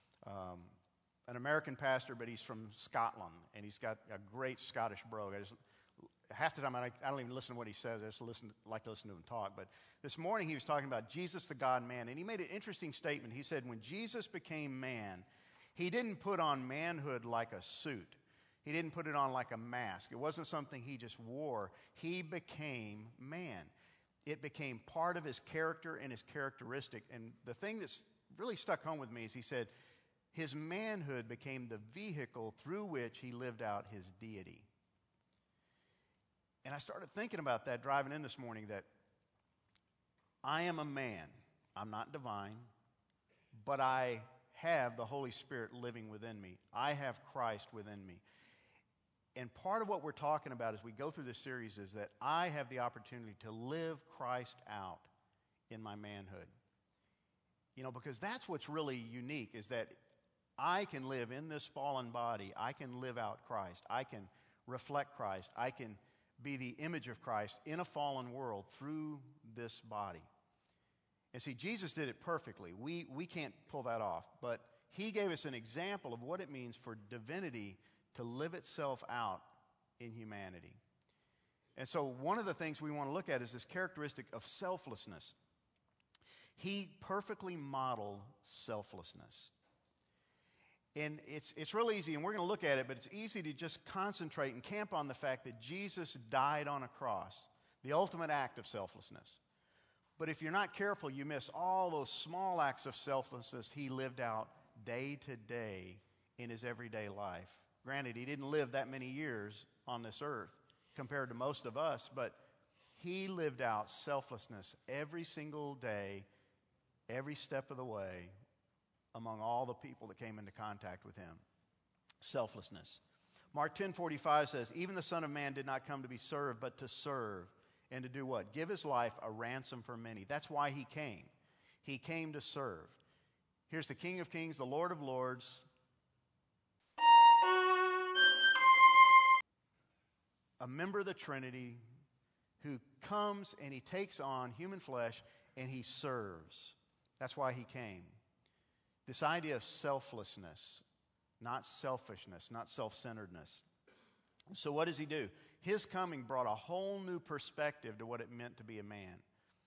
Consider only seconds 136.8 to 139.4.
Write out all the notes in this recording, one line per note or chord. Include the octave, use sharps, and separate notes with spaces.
A#5
F#4
G6
C6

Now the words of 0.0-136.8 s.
um, an American pastor, but he's from Scotland, and he's got a great Scottish brogue. I just half the time I, don't even listen to what he says. I just listen, like to listen to him talk. But this morning he was talking about Jesus, the God man, and he made an interesting statement. He said, when Jesus became man, he didn't put on manhood like a suit. He didn't put it on like a mask. It wasn't something he just wore. He became man. It became part of his character and his characteristic. And the thing that's really stuck home with me is he said, his manhood became the vehicle through which he lived out his deity. And I started thinking about that driving in this morning that I am a man. I'm not divine, but I have the Holy Spirit living within me. I have Christ within me. And part of what we're talking about as we go through this series is that I have the opportunity to live Christ out in my manhood. You know, because that's what's really unique is that I can live in this fallen body. I can live out Christ. I can reflect Christ. I can be the image of Christ in a fallen world through this body. And see, Jesus did it perfectly. We, we can't pull that off. But he gave us an example of what it means for divinity to live itself out in humanity. And so, one of the things we want to look at is this characteristic of selflessness. He perfectly modeled selflessness. And it's, it's real easy, and we're going to look at it, but it's easy to just concentrate and camp on the fact that Jesus died on a cross, the ultimate act of selflessness. But if you're not careful, you miss all those small acts of selflessness he lived out day to day in his everyday life. Granted, he didn't live that many years on this earth compared to most of us, but he lived out selflessness every single day, every step of the way among all the people that came into contact with him. Selflessness. Mark 10:45 says, "Even the Son of Man did not come to be served, but to serve and to do what? Give his life a ransom for many." That's why he came. He came to serve. Here's the King of Kings, the Lord of Lords,